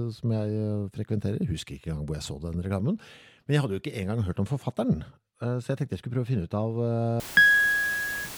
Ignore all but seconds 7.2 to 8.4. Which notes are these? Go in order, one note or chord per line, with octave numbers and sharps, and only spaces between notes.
G#6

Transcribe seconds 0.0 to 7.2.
som jeg frekventerer. Husker ikke engang hvor jeg så den reklamen. Men jeg hadde jo ikke engang hørt om forfatteren, så jeg tenkte jeg skulle prøve å finne ut av